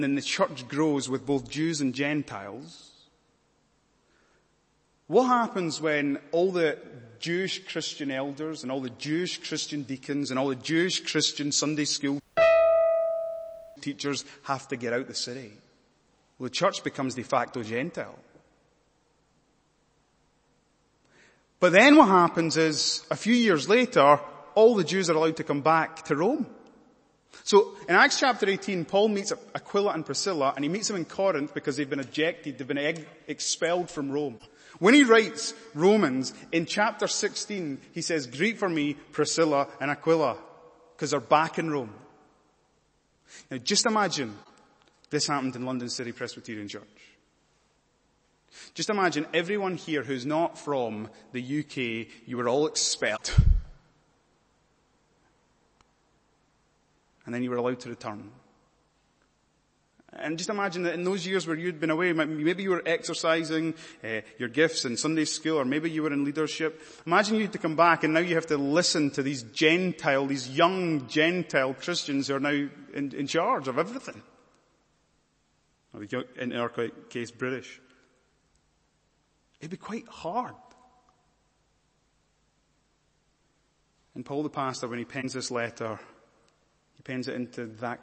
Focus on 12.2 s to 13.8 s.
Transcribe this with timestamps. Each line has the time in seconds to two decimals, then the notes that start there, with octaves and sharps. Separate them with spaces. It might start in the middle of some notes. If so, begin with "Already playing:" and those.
12.37 D#5 E5